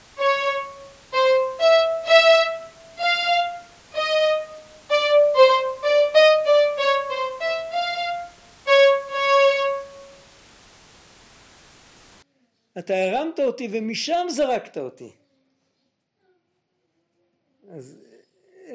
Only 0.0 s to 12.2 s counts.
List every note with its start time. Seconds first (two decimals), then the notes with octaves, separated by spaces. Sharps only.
0.20 C#5
1.14 C5
1.60 E5
2.08 E5
3.02 F5
3.96 D#5
4.90 D5
5.37 C5
5.84 D5
6.15 D#5
6.47 D5
6.78 C#5
7.10 C5
7.41 E5
7.73 F5
8.67 C#5
9.14 C#5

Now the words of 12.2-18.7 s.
אתה הרמת אותי ומשם זרקת אותי. אז אה,